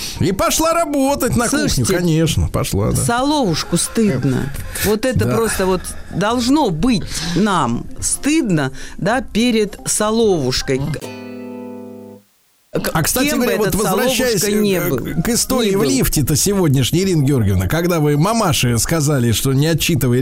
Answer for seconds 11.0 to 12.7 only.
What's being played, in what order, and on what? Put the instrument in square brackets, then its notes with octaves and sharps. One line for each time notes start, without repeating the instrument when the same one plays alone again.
[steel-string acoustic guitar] G#2 B3 G4 B4 E5 A5